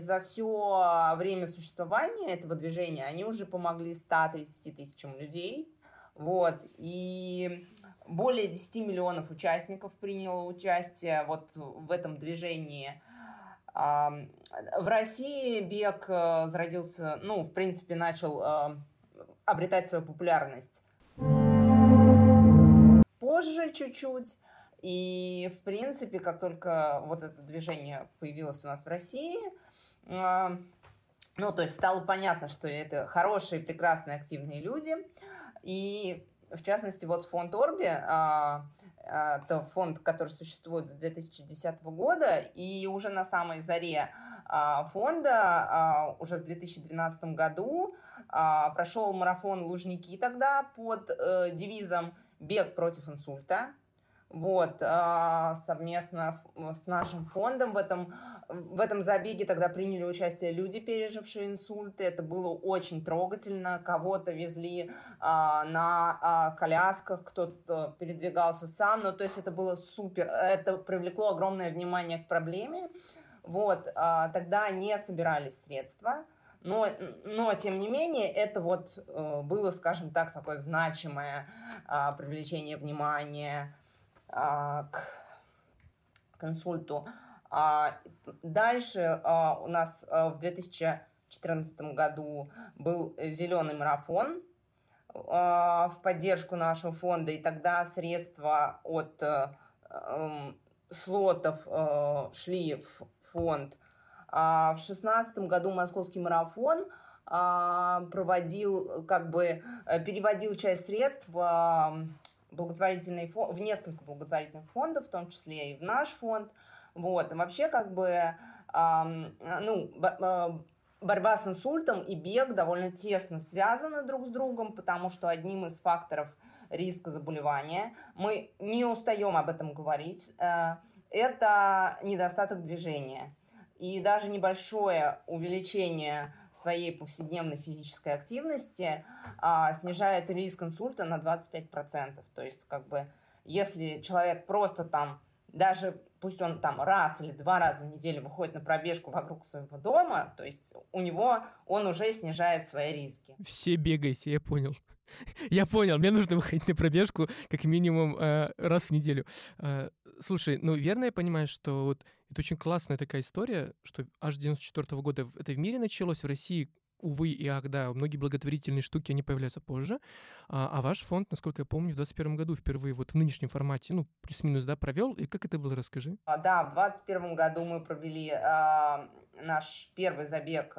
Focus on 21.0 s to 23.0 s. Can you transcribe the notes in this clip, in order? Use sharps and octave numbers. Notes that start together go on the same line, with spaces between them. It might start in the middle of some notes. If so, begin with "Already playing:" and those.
G1 G2 D3 A3 C4
D#2 D#3 A3 C4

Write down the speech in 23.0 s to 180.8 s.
позже чуть-чуть. И, в принципе, как только вот это движение появилось у нас в России, э, ну, то есть стало понятно, что это хорошие, прекрасные, активные люди. И в частности, вот фонд Орби, а, а, это фонд, который существует с 2010 года, и уже на самой заре а, фонда, а, уже в 2012 году, а, прошел марафон Лужники тогда под а, девизом «Бег против инсульта». Вот, а, совместно с нашим фондом в этом, в этом забеге тогда приняли участие люди, пережившие инсульты. Это было очень трогательно. Кого-то везли а, на а, колясках, кто-то передвигался сам. Ну, то есть это было супер. Это привлекло огромное внимание к проблеме. Вот, тогда не собирались средства. Но, но, тем не менее, это вот э, было, скажем так, такое значимое привлечение внимания к консульту. А, дальше а, у нас в 2014 году был зеленый марафон в поддержку нашего фонда, и тогда средства от эм, слотов шли в фонд. В 2016 году московский марафон проводил, как бы э, переводил часть средств благотворительные фон, в несколько благотворительных фондов, в том числе и в наш фонд. Вот. И вообще, как бы, эм, ну, б- борьба с инсультом и бег довольно тесно связаны друг с другом, потому что одним из факторов риска заболевания, мы не устаем об этом говорить, э, это недостаток движения. И даже небольшое увеличение своей повседневной физической активности а, снижает риск инсульта на 25%. То есть, как бы, если человек просто там, даже пусть он там раз или два раза в неделю выходит на пробежку вокруг своего дома, то есть у него он уже снижает свои риски. Все бегайте, я понял. Я понял, мне нужно выходить на пробежку как минимум э, раз в неделю. Э, слушай, ну верно я понимаю, что вот это очень классная такая история, что аж 94 -го года это в мире началось, в России увы и ах, да, многие благотворительные штуки, они появляются позже. А, а ваш фонд, насколько я помню, в 2021 году впервые вот в нынешнем формате, ну, плюс-минус, да, провел. И как это было, расскажи. А, да, в 2021 году мы провели а, наш первый забег